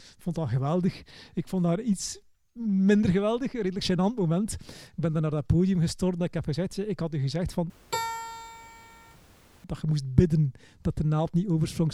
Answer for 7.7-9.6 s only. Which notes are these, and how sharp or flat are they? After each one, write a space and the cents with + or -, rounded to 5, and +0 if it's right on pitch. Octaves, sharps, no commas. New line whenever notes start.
A#4 -35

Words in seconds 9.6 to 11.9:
dat je moest bidden dat de naald niet oversprong.